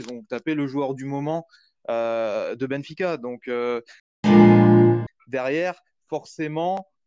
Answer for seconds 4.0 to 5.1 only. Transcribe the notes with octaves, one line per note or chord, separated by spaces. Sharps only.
A#2 D3 D#3 F3 G3 G#3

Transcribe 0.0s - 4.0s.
ils ont tapé le joueur du moment euh, de Benfica. Donc euh,